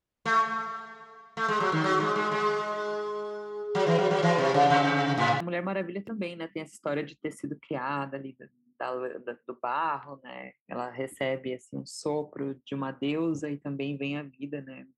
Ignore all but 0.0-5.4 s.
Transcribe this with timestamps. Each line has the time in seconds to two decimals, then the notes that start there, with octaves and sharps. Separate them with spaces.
0.25 A3
1.37 A3
1.48 G#3
1.60 F#3
1.72 D#3
1.84 F#3
2.00 G#3
2.16 G#3
2.32 G#3
3.75 F#3
3.87 E3
3.98 F#3
4.11 F#3
4.23 E3
4.38 C3
4.54 C#3
4.70 C3
5.18 A2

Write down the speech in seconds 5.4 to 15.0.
Mulher Maravilha também, né? Tem essa história de ter sido criada ali da, da, do barro, né? Ela recebe, assim, um sopro de uma deusa e também vem a vida, né?